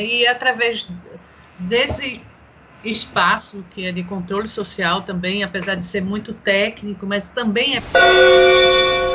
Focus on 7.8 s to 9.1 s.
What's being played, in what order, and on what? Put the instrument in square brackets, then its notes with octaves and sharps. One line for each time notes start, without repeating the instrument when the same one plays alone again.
[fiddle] F#4 D6 [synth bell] C5 F5 F#6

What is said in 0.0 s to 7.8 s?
E através desse espaço que é de controle social também, apesar de ser muito técnico, mas também é